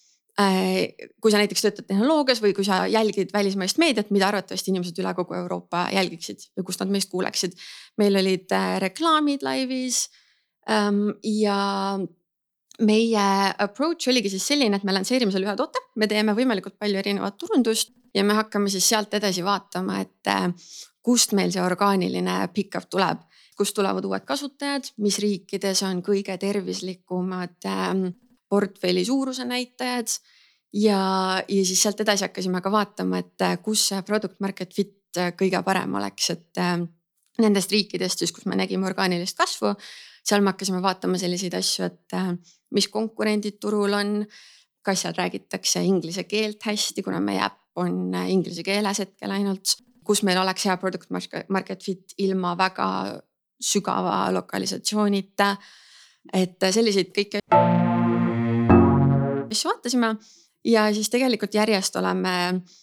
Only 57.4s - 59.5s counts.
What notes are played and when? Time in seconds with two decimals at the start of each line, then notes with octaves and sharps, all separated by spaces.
57.52 A#2 F3 D5 E5 A5
58.70 F#2 C#3 A#3 F4